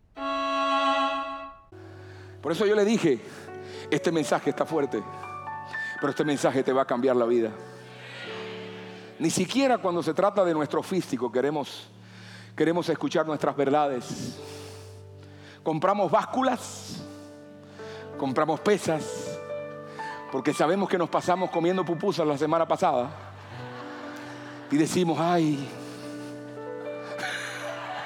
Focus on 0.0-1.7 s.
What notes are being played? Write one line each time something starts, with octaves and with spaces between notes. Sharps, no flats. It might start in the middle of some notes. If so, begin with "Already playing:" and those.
C#4 E5